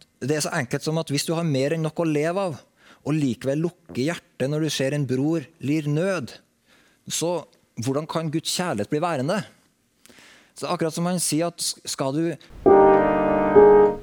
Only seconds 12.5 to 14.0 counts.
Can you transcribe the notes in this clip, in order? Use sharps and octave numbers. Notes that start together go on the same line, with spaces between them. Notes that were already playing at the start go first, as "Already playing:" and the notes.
D3 G3 A#3 D#4 G4
G#4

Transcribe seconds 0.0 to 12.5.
det er så enkelt som at hvis du har mer enn nok å leve av, og likevel lukker hjertet når du ser en bror lir nød, så hvordan kan Guds kjærlighet bli værende? Så akkurat som han sier at skal du,